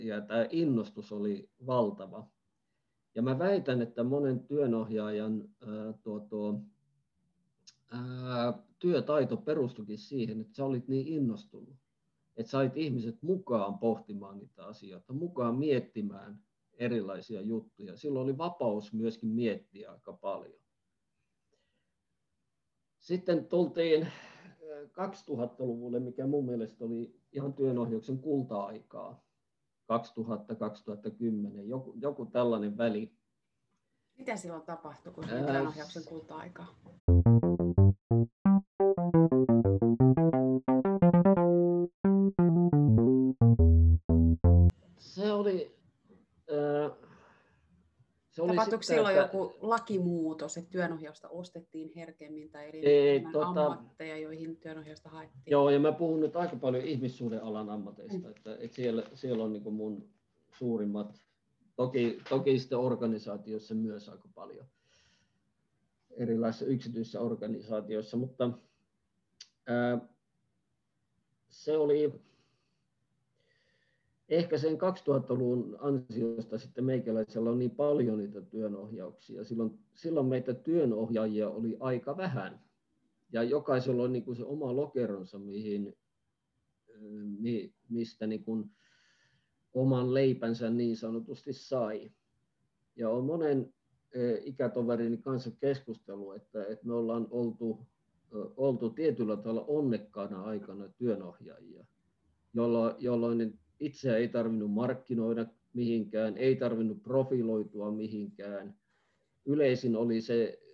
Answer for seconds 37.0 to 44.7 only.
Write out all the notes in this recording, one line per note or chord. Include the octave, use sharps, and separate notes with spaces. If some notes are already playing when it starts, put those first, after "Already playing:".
F2
A#2
F2
F2
G2
A#2
G3
G3
F3
E3
C3
A#2
G2
A#2
C3
E3
C3
C3
G3
F3
F3
G3
F3
G3
F3
E3
F3
D3
A2
A#2
C3
A#2
E2
E2
F2